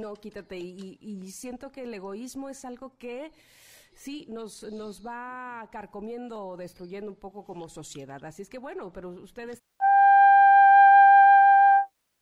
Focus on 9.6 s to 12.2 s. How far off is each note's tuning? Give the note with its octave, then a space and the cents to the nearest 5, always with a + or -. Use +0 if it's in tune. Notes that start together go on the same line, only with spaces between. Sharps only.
G5 +20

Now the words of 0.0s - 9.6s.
no, quítate y, y siento que el egoísmo es algo que sí nos, nos va carcomiendo o destruyendo un poco como sociedad. Así es que bueno, pero ustedes